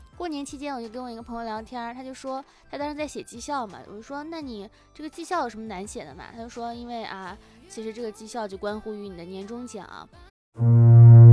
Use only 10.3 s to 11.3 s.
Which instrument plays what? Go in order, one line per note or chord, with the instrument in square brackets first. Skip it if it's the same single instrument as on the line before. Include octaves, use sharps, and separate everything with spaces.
[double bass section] A#2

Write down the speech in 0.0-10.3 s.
过年期间，我就跟我一个朋友聊天，他就说他当时在写绩效嘛，我就说那你这个绩效有什么难写的嘛？他就说因为啊，其实这个绩效就关乎于你的年终奖，